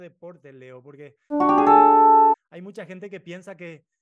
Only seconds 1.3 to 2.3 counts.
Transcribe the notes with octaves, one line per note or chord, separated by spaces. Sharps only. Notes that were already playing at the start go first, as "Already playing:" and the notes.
Already playing: D4
F#4
G4
G#4
A4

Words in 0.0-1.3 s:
deporte, Leo, porque